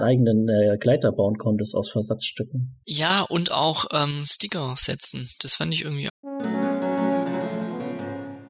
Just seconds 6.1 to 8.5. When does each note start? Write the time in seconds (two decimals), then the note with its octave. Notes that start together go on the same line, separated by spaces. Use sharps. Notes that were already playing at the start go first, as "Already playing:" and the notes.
6.24 C#4
6.40 B3
6.43 F#3 A3
6.53 C#4
6.62 G#3 B3
6.82 F#3 A3 C#4
6.97 F#3 A3
7.12 F3 G#3
7.26 C#3 F3
7.33 F#3
7.40 F3 G#3 A3
7.60 F3 G#3
7.70 B3
7.80 C#3 F3
7.99 G#2 C#4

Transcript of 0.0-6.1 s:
eigenen äh, Gleiter bauen konntest aus Versatzstücken. Ja, und auch ähm, Sticker setzen. Das fand ich irgendwie